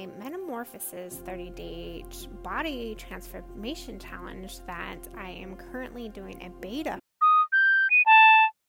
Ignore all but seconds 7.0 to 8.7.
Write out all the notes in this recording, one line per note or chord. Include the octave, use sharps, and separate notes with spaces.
D#6
G6
D#7
A5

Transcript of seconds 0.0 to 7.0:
Metamorphosis 30 day body transformation challenge that I am currently doing a beta